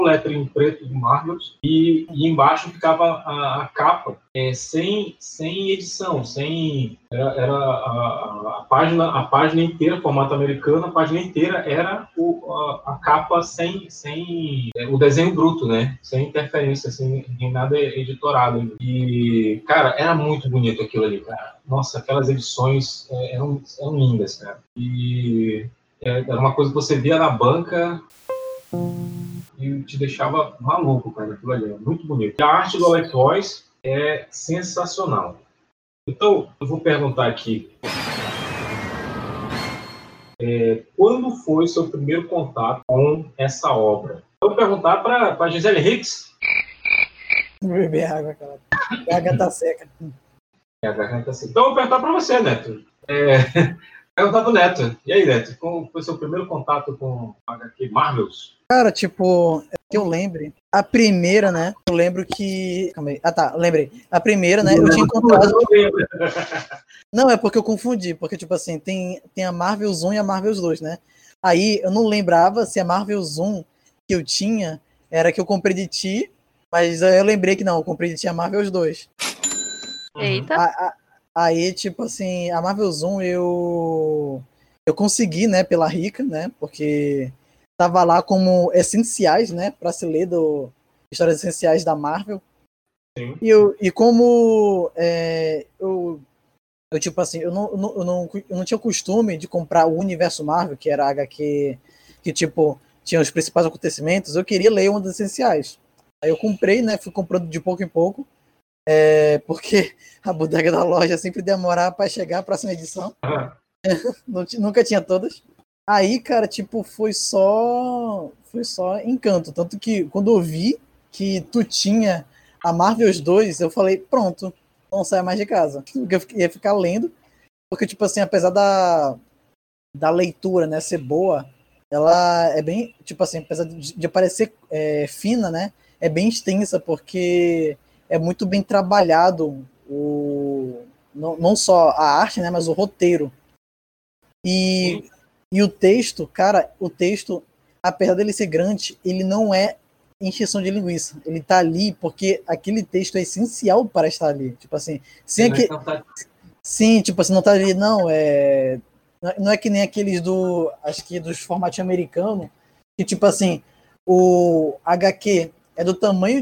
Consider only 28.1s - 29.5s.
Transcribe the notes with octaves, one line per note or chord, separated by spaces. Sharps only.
C5
A#2 C#3 F3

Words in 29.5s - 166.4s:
e te deixava maluco, cara, aquilo ali. É muito bonito. E a arte do Alex Royce é sensacional. Então, eu vou perguntar aqui. É, quando foi seu primeiro contato com essa obra? Eu vou perguntar para a Gisele Hicks. Beber água, cara. A garganta seca. É, a garganta seca. Então, eu vou perguntar para você, Neto. É, Perguntar do Neto. E aí, Neto, qual foi seu primeiro contato com HQ Marvels? Cara, tipo, é que eu lembre, a primeira, né? Eu lembro que. Calma aí. Ah, tá, lembrei. A primeira, né? Eu tinha encontrado. Não, é porque eu confundi, porque, tipo assim, tem, tem a Marvels 1 e a Marvels 2, né? Aí eu não lembrava se a Marvels 1 que eu tinha era que eu comprei de ti, mas eu lembrei que não, eu comprei de ti a Marvels 2. Eita. A, a, Aí, tipo assim, a Marvel Zoom eu eu consegui, né, pela Rica, né, porque tava lá como essenciais, né, para se ler do histórias essenciais da Marvel. Sim. E, eu, e como é, eu, eu, tipo assim, eu não, eu, não, eu, não, eu não tinha costume de comprar o Universo Marvel, que era a HQ que, tipo, tinha os principais acontecimentos, eu queria ler uma das essenciais. Aí eu comprei, né, fui comprando de pouco em pouco, é, porque a bodega da loja sempre demorava para chegar a próxima edição. Nunca tinha todas. Aí, cara, tipo, foi só. Foi só encanto. Tanto que quando eu vi que tu tinha a Marvels 2, eu falei, pronto, não saia mais de casa. Porque eu ia ficar lendo. Porque, tipo assim, apesar da, da leitura, né, ser boa, ela é bem, tipo assim, apesar de, de parecer é, fina, né, é bem extensa, porque é muito bem trabalhado o, não, não só a arte, né, mas o roteiro. E, e o texto, cara, o texto, apesar dele ser grande, ele não é encheção de linguiça. Ele tá ali porque aquele texto é essencial para estar ali. Tipo assim, sem que... Sim, tipo assim, não tá ali, não, é. Não é que nem aqueles do. Acho que dos formatos americanos, que tipo assim, o HQ é do tamanho